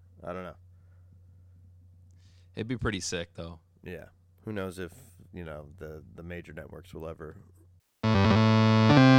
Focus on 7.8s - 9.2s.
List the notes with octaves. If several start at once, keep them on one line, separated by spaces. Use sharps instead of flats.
A2
G2
A2
G2
A2
D3
C3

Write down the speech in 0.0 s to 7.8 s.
I don't know. It'd be pretty sick, though. Yeah. Who knows if you know the the major networks will ever